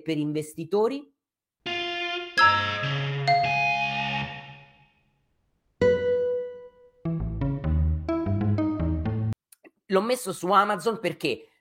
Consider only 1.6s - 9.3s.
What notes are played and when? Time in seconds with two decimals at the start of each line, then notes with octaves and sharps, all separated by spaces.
1.66 F4
2.38 C5 D#5 A#5 E6 G#6
2.83 C#3
3.28 F5
3.44 C#2 G#5
5.81 B4
7.05 E3
7.20 A1
7.41 C#3
7.64 D#2
8.09 E4
8.26 G2
8.41 G#2
8.58 D#4
8.80 E2
9.05 A2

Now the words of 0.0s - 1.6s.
per investitori.